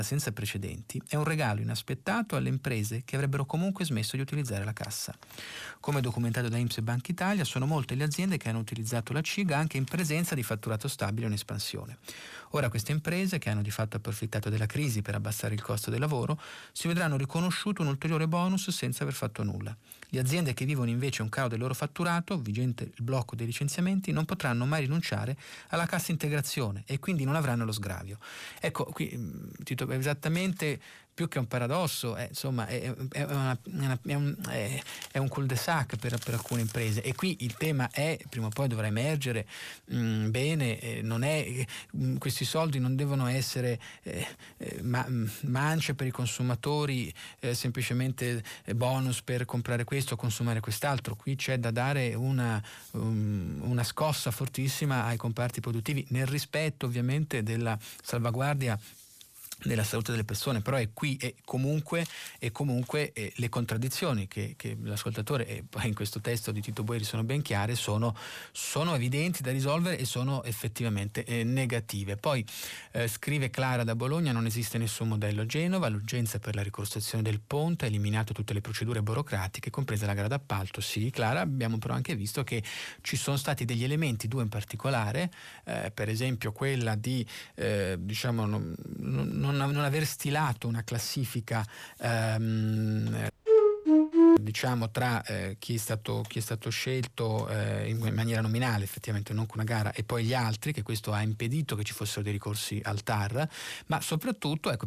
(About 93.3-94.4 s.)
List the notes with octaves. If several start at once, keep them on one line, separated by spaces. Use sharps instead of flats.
A4
G#4
D#4
E4